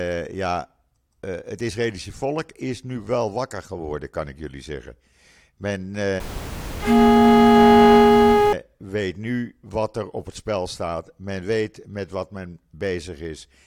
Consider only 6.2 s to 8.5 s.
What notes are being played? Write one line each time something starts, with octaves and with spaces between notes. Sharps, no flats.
A#3 G#4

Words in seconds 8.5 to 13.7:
weet nu wat er op het spel staat. Men weet met wat men bezig is.